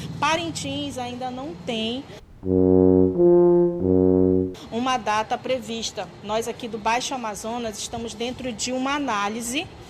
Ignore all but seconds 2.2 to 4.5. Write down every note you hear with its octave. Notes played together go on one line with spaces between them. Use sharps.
F#2
F3
F#2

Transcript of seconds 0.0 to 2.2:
Parintins ainda não tem